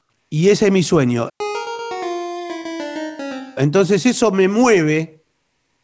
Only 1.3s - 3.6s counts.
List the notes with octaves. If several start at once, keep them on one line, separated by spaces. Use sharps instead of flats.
G#4
A#4
A#4
A#4
F#4
F4
E4
E4
D4
D#4
C#4
C4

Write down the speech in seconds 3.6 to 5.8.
Entonces, eso me mueve.